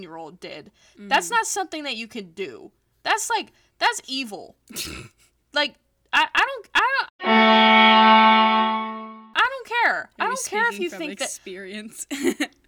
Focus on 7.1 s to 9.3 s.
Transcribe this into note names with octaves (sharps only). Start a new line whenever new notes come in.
A3 F#4